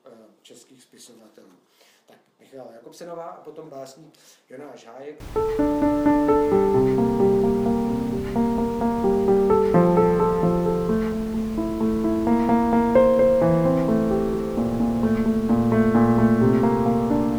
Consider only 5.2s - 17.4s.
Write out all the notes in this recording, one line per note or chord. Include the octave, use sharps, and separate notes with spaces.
A4
D4
D4
D4
A4
G3
C3
A#3
G3
A#3
A#3
C3
G3
A#3
A#3
A#3
G3
G3
A4
F3
A4
A4
F3
A4
A3
A3
A3
E4
A3
E4
A#3
A#3
A#3
C5
C5
E3
C4
A3
G4
G4
A#2
A#2
A3
A3
A#2
A3
A#2
A3
C3
A#3
A#3
D4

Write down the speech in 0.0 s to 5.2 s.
eh, českých spisovatelů. Tak Michala Jakobsenová a potom básník Jonáš Hájek,